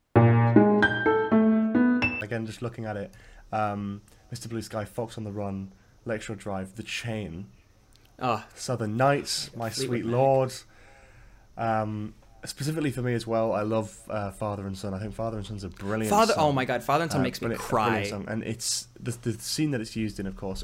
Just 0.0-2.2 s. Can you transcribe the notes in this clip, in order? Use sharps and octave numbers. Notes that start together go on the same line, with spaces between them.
A#2
G#3
G6
A4
A3
B3
E7